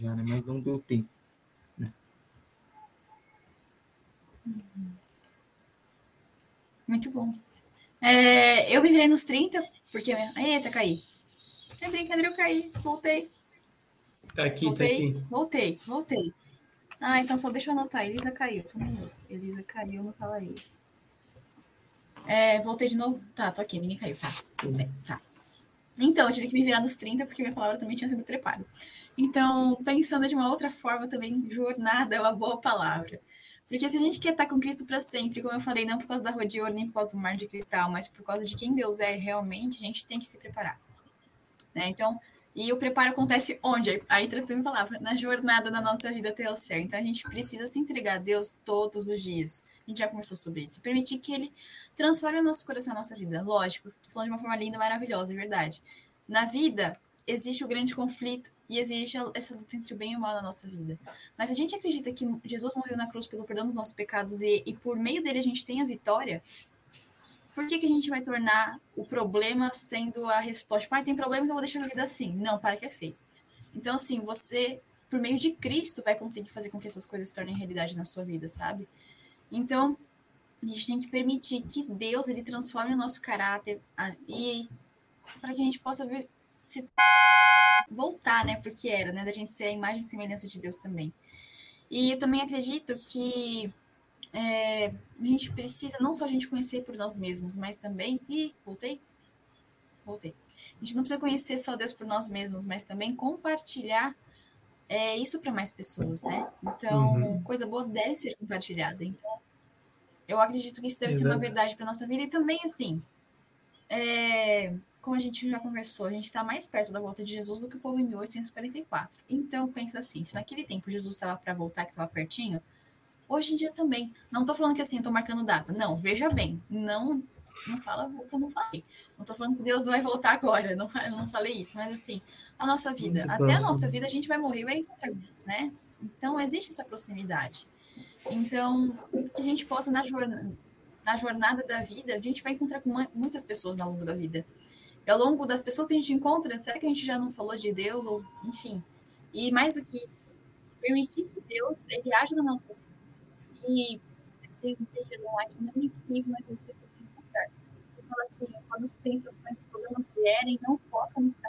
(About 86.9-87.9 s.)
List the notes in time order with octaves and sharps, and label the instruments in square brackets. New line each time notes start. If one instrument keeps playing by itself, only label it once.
[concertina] F#5 G#5 C6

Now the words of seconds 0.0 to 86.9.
já, né? Mas não deu tempo. Né? Muito bom. É, eu me virei nos 30, porque. Eita, caí. É brincadeira, eu caí. Voltei. Tá aqui, tá voltei, tá aqui. Voltei, voltei. Ah, então só deixa eu anotar. Elisa caiu, só um minuto. Elisa caiu no Fala. É, voltei de novo. Tá, tô aqui, ninguém caiu. Tá, tudo bem, tá. Então, eu tive que me virar nos 30, porque minha palavra também tinha sido preparo. Então, pensando de uma outra forma também, jornada é uma boa palavra. Porque se a gente quer estar com Cristo para sempre, como eu falei, não por causa da rua de ouro, nem por causa do mar de cristal, mas por causa de quem Deus é realmente, a gente tem que se preparar. Né? Então, e o preparo acontece onde? Aí a palavra, na jornada da nossa vida até o céu. Então a gente precisa se entregar a Deus todos os dias. A gente já conversou sobre isso. Permitir que Ele transforme o nosso coração, a nossa vida. Lógico, estou falando de uma forma linda, maravilhosa, é verdade. Na vida, existe o grande conflito e existe essa luta entre o bem e o mal na nossa vida. Mas a gente acredita que Jesus morreu na cruz pelo perdão dos nossos pecados e, e por meio dele a gente tem a vitória, por que, que a gente vai tornar o problema sendo a resposta? Pai, tem problema, então vou deixar minha vida assim. Não, para que é feio. Então, assim, você, por meio de Cristo, vai conseguir fazer com que essas coisas se tornem realidade na sua vida, sabe? Então, a gente tem que permitir que Deus ele transforme o nosso caráter e para que a gente possa ver, se